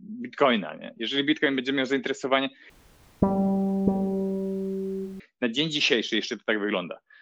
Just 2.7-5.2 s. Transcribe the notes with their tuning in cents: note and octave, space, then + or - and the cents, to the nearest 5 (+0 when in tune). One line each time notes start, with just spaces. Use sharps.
G3 -15
G3 -30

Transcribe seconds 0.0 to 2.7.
Bitcoina. Nie? Jeżeli Bitcoin będzie miał zainteresowanie,